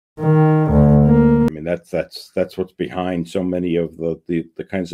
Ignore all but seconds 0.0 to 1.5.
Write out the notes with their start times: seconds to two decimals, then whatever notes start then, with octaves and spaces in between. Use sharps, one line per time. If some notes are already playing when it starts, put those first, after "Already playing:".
0.20 D#3
0.72 D2
1.06 A#3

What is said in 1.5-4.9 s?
mean, that's that's that's what's behind so many of the the, the kinds